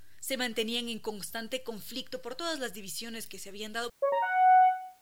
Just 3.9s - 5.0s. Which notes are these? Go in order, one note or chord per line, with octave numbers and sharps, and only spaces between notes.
C#5
A#5
F#5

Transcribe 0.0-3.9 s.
se mantenían en constante conflicto por todas las divisiones que se habían dado.